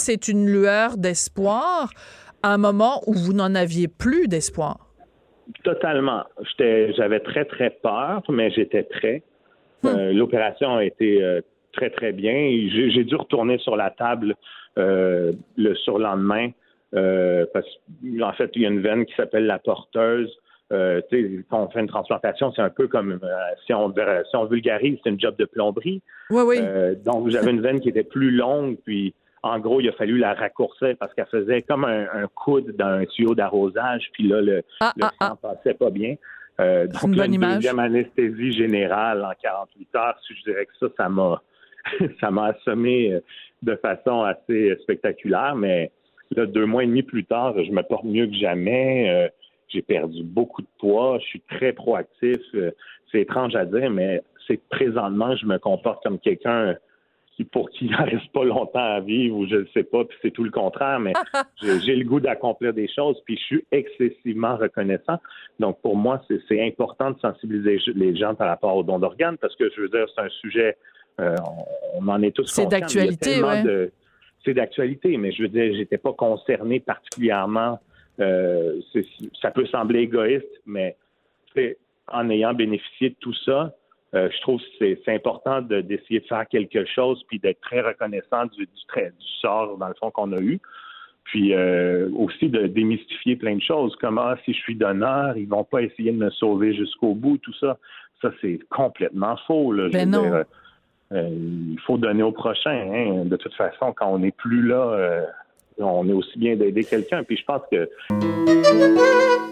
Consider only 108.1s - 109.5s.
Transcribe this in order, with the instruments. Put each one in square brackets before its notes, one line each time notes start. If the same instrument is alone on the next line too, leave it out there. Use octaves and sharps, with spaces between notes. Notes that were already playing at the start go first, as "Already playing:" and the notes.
Already playing: [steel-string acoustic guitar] G#2
E3
[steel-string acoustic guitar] E3 [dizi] D#5
[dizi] D5
[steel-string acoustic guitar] A3
[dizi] C#5
[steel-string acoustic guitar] F#4 [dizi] B4
[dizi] C5
B4
[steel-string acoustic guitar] F#4 [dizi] C5
[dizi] B4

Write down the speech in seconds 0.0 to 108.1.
c'est une lueur d'espoir à un moment où vous n'en aviez plus d'espoir. Totalement. J'avais très, très peur, mais j'étais prêt. Euh, L'opération a été euh, très, très bien. J'ai, dû retourner sur la table euh, le surlendemain parce qu'en fait, il y a une veine qui s'appelle la porteuse. Euh, quand on fait une transplantation, c'est un peu comme euh, si on si on vulgarise, c'est une job de plomberie. Oui, oui. Euh, donc, j'avais une veine qui était plus longue, puis en gros, il a fallu la raccourcir parce qu'elle faisait comme un, un coude dans un tuyau d'arrosage, puis là, le, Ah, le ah, sang passait pas bien. Euh, donc, une là, bonne une image. deuxième anesthésie générale en 48 heures, je dirais que ça, ça m'a ça m'a assommé euh, de façon assez spectaculaire, mais là, deux mois et demi plus tard, je me porte mieux que jamais. Euh, j'ai perdu beaucoup de poids, je suis très proactif. Euh, c'est étrange à dire, mais c'est que présentement, je me comporte comme quelqu'un pour qui il ne reste pas longtemps à vivre ou je ne sais pas, puis c'est tout le contraire, mais j'ai le goût d'accomplir des choses, puis je suis excessivement reconnaissant. Donc, pour moi, c'est c'est important de sensibiliser les gens par rapport au don d'organes, parce que je veux dire, c'est un sujet, euh, on, en est tous C'est conscients, a d'actualité, ouais. C'est d'actualité, mais je veux dire, j'étais pas concerné particulièrement. euh, c'est- ça peut sembler égoïste, mais en ayant bénéficié de tout ça, euh, je trouve que c'est important de- d'essayer de, faire quelque chose puis d'être très reconnaissant du, du, trait- du sort, dans le fond, qu'on a eu. Puis euh, aussi de démystifier plein de choses, comme ah, si je suis donneur, ils vont pas essayer de me sauver jusqu'au bout, tout ça. Ça, c'est complètement faux. Là. Ben veux non. dire, euh, il faut donner au prochain. hein. De toute façon, quand on n'est plus là, on est aussi bien d'aider quelqu'un. Puis je pense que